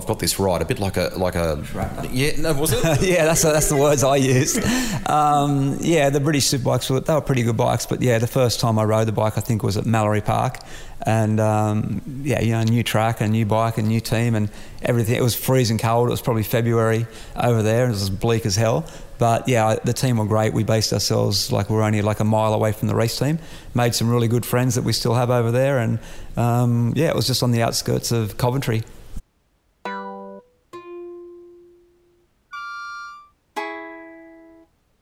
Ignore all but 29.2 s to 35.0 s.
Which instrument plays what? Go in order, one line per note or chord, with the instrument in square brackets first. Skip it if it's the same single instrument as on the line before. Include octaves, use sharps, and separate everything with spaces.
[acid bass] G3 [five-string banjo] B4
[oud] F4
[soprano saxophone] D6 [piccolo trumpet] F6
[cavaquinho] E4 G#4 C#6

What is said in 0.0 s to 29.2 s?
I've got this right, a bit like a like a yeah, no, was it? yeah, that's that's the words I used. Um, yeah, the British superbikes were they were pretty good bikes, but yeah, the first time I rode the bike, I think was at Mallory Park, and um, yeah, you know, new track, a new bike, a new team, and everything. It was freezing cold. It was probably February over there. And it was bleak as hell. But yeah, the team were great. We based ourselves like we are only like a mile away from the race team. Made some really good friends that we still have over there, and um, yeah, it was just on the outskirts of Coventry.